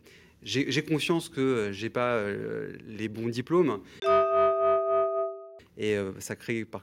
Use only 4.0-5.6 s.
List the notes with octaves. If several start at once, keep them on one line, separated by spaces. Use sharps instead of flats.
G4 E5 D#6